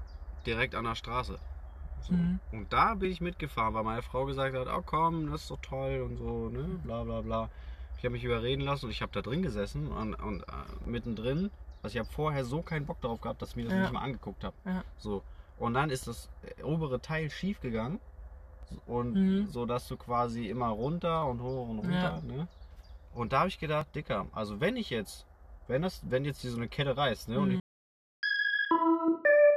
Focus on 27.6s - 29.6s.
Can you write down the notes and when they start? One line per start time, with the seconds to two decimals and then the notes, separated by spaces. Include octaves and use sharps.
28.23 G#6
28.71 E4
29.25 D5